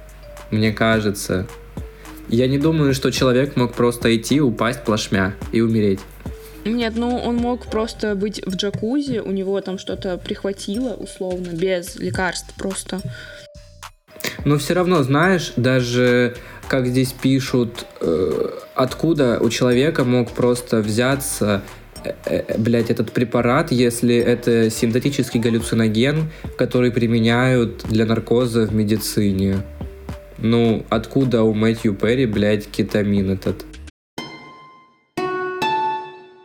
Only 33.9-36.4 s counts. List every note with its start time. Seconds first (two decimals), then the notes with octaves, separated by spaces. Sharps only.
34.18 C6
35.17 F#4
35.62 A5